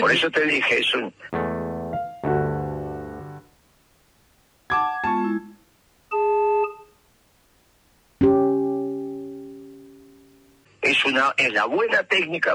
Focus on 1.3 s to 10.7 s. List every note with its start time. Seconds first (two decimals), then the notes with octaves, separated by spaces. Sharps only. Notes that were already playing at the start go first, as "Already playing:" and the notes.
1.33 E2 G#3 A3
1.93 F5
2.24 D2 G2 D3 F#4
4.70 F#5 A5 D6 G#6
5.04 G#3 B3 F4 A5 C#6
5.20 G#3 E4
6.11 G#4 A5
8.21 C#4 G4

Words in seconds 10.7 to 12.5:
es, una, es la buena técnica.